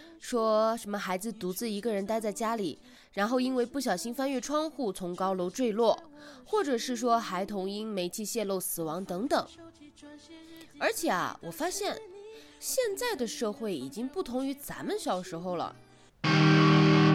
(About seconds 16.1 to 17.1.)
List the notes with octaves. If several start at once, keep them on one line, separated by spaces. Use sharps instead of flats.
D#3 G3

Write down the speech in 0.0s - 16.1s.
说什么孩子独自一个人待在家里，然后因为不小心翻越窗户从高楼坠落，或者是说孩童因煤气泄漏死亡等等。而且啊，我发现现在的社会已经不同于咱们小时候了。